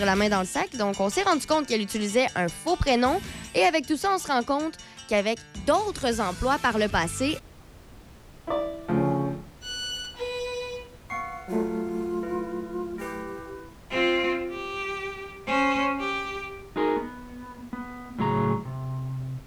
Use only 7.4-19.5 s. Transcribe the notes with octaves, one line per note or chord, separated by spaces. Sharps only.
E4 D5
D2 C#3 F3
F#6
B4
B3 F5 F#5 C#6 C7
F#3 A3 F4
E4 B4
E4 G4 B4
C4 F4
G4
C#4 C5
G4
D#4 F#4 G#4 A#4
B3
B3
A2 C#3 F#3 G#4 G#5 A#5
C3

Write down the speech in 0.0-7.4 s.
la main dans le sac. Donc, on s'est rendu compte qu'elle utilisait un faux prénom. Et avec tout ça, on se rend compte qu'avec d'autres emplois par le passé,